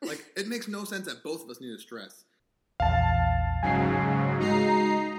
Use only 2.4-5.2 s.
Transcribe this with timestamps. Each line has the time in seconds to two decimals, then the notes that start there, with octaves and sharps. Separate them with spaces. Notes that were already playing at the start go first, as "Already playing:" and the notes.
2.80 A#1 E2 F5 A5
3.63 G#2 C#3 F#3 G#5 C7
4.40 G#3 D#4 F#4 A#5 C7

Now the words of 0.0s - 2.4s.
Like, it makes no sense that both of us need to stress.